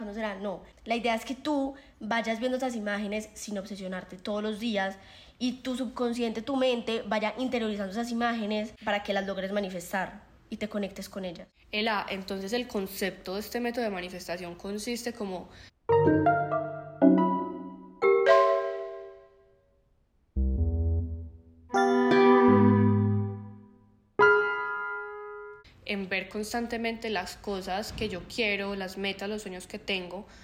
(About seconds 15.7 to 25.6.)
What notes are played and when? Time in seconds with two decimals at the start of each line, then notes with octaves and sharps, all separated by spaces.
15.89 G2 D3 D#3 A#4 A#5
16.05 G#1 F#2 D#4 A4 D#5 G6
16.26 F5 F6
16.52 E5 D6
17.02 F#3 C4 C#4 D#4 E4 F#4
17.18 F4 B5
18.02 G4 A#4 G5
18.26 C#5 E5 C6
20.36 C2
20.58 E2
21.74 B3 G4 F5 A6
22.11 G4 G#6 A6
22.48 G#2
24.19 G#4 B5 F6